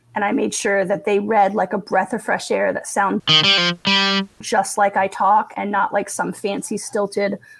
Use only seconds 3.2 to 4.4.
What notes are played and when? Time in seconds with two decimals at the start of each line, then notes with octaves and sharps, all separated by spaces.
3.29 D#3
3.44 G3
3.58 F3
3.87 G3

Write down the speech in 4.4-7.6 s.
just like I talk and not like some fancy stilted